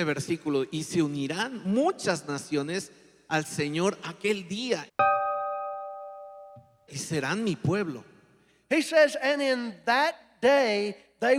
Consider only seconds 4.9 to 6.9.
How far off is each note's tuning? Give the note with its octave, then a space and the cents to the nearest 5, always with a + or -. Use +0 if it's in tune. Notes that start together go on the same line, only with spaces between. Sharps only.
D5 -10 G5 +0 D#6 +10